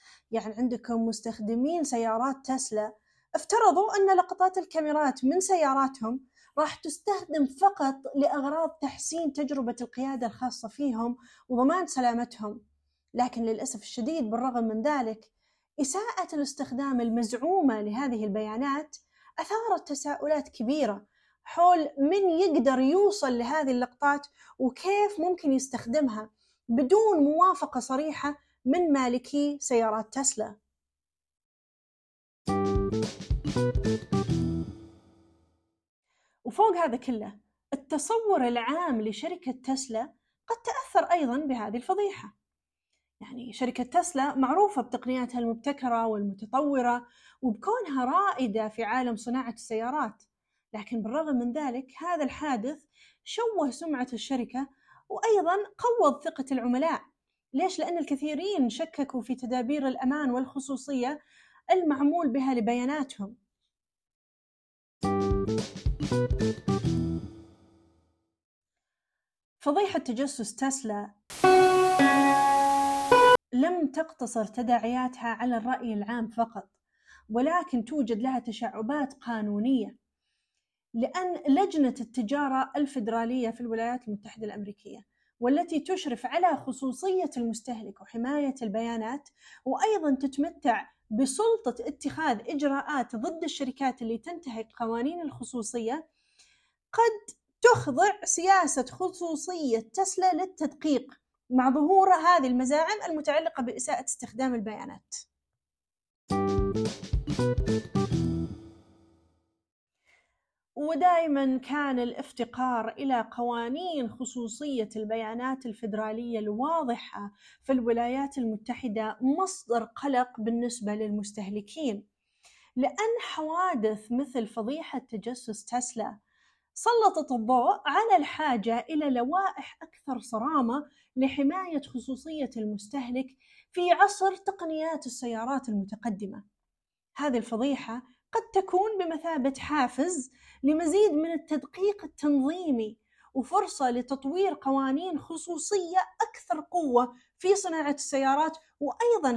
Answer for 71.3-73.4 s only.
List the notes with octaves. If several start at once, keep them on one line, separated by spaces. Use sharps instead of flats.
F#4
C#4
B4